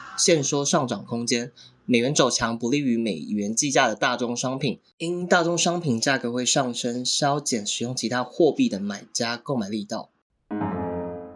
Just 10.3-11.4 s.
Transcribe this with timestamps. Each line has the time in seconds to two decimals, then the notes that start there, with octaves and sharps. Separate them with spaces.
10.51 G#2
10.61 F#2
10.71 F2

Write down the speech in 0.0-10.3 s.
限缩上涨空间。美元走强不利于美元计价的大宗商品，因大宗商品价格会上升，削减使用其他货币的买家购买力道。